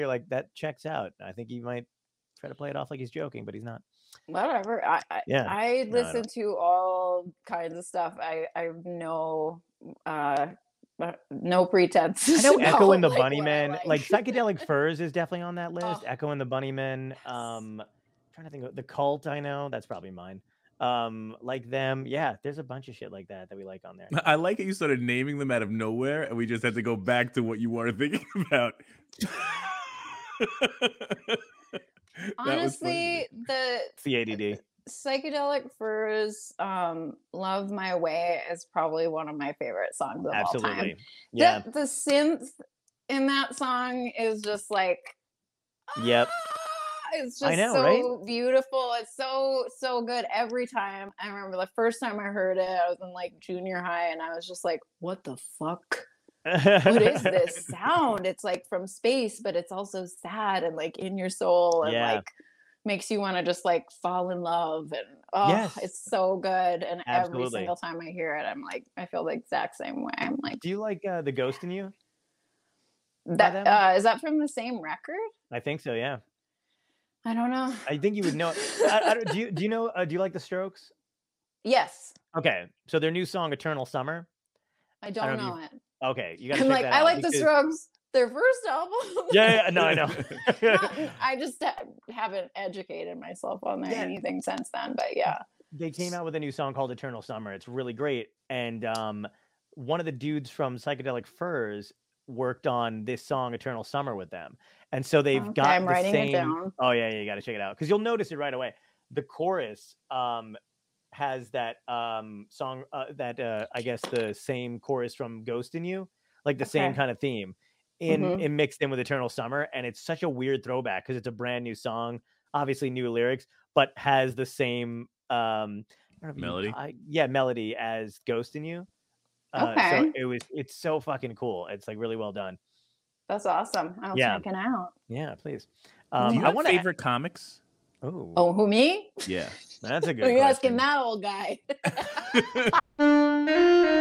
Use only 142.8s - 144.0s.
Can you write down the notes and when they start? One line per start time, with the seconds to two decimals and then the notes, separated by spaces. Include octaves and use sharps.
142.99 D4
143.47 D#4
143.56 F4
143.83 D#4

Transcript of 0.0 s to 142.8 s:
You're like that checks out. I think he might try to play it off like he's joking, but he's not. Whatever. I I, Yeah. I No, I listen to all kinds of stuff. I I have no uh uh, no pretense. I know Echo and the like, Bunny what Men, like like. psychedelic furs is definitely on that list. Oh, Echo and the Bunnymen. yes. Um, trying to think of the cult. I know that's probably mine. Um, like them. Yeah, there's a bunch of shit like that that we like on there. I like how you started naming them out of nowhere, and we just had to go back to what you were thinking about. That was funny. honestly, the It's the ADD. Psychedelic furs um love my way is probably one of my favorite songs of all time Yeah. the, the synth in that song is just like Yep. ah, it's just know, so right? beautiful it's so so good every time i remember the first time i heard it i was in like junior high and i was just like what the fuck what is this sound it's like from space but it's also sad and like in your soul and Yeah. like makes you want to just like fall in love and oh Yes. it's so good and every single time i hear it i'm like i feel the exact same way i'm like Do you like uh, the Ghost in You? that uh is that from the same record I think so. Yeah. I don't know. I think you would know. I, I don't- do you do you know? Uh, do you like the Strokes? Yes, Okay, so their new song "Eternal Summer." I don't, don't know know if it. Okay, you got. I'm like, I like the Strokes. Their first album. Yeah, yeah, no, I know. Not- I just ha- haven't educated myself on Yeah. anything since then. But yeah, they came out with a new song called Eternal Summer. It's really great. And um, one of the dudes from Psychedelic Furs worked on this song Eternal Summer with them. And so they've Okay, got I'm the writing it same down. Oh yeah, yeah, you got to check it out cuz you'll notice it right away. The chorus um has that um song uh, that uh I guess the same chorus from Ghost in You, like the same kind of theme in, Mhm. in mixed in with Eternal Summer and it's such a weird throwback cuz it's a brand new song, obviously new lyrics, but has the same um I don't know if you- Melody? I- yeah, melody as Ghost in You. Uh, Okay. So it was it's so fucking cool. It's like really well done. that's awesome. I'll Yeah. check it out. Yeah, please. Do Um, you I have want to. favorite comics? Oh, Oh, who me? Yeah. that's a good. You're you asking that old guy?